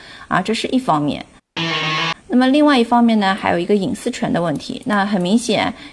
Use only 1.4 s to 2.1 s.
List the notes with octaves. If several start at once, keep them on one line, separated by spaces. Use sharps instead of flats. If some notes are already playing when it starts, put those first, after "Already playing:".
E3
D#3
D#3
E3